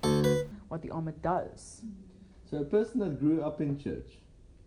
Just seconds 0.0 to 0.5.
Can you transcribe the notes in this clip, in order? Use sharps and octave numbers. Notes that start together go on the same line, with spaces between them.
D2 A4
B4